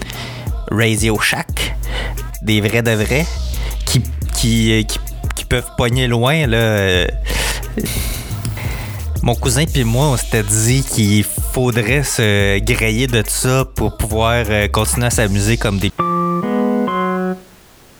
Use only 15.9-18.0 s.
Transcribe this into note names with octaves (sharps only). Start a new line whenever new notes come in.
F3 D6
G#3 B3
F#3 C6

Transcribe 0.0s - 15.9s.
Radio Shack, des vrais de vrais, qui peuvent pogner loin, là. Mon cousin puis moi, on s'était dit qu'il faudrait se grailler de ça pour pouvoir euh, continuer à s'amuser comme des